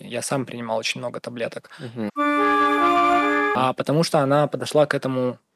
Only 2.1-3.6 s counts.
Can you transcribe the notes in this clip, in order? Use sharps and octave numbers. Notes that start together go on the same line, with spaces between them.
D4 D6
G#4
D4
F4
D4
G#4